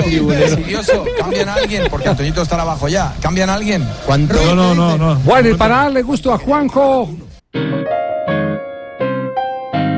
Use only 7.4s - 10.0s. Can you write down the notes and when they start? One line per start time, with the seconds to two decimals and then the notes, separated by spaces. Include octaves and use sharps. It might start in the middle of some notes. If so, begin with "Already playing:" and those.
7.54 C#2 C3 D#3 G3 C#4 A#4
7.72 C#5
7.86 D#5
7.91 F5
8.09 D#5
8.27 F2 D#3 G#3 D#4 C#5
8.99 C2 C3 G3 C#4 C5
9.36 G5
9.73 G#2 D#3 G3 C4 D#4 F5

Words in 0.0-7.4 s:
Decidioso, cambian a alguien, porque Antoñito estará abajo ya. ¿Cambian a alguien? No, no, no, no. Bueno, y para darle gusto a Juanjo